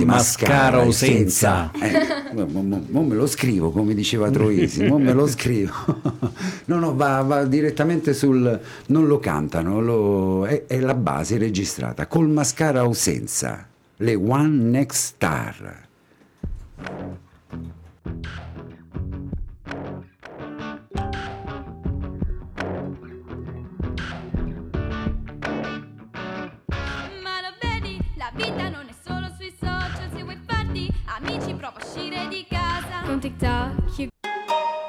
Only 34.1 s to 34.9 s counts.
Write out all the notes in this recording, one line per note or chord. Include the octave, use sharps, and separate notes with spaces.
G#4
D#5 A#5 D#6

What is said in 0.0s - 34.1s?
dimenticato. mascara o senza? Eh, mo, mo- mo me lo scrivo come diceva Troisi, mo me lo scrivo. No, no, va, va direttamente sul... non lo cantano, lo- è, è la base registrata. Col mascara o senza? Le One Next Star. It